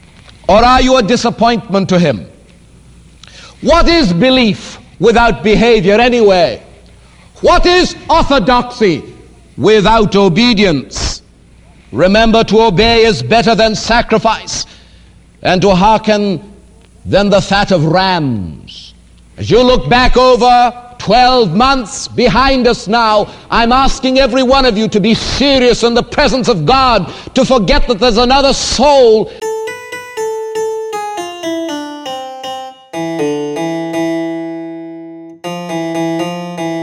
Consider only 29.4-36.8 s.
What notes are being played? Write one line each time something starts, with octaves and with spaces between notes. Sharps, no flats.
A4
B4
B4
A4
A4
G#4
F4
E4
D4
C4
C4
E3
D3
E3
E3
F3
E3
E3
F3
E3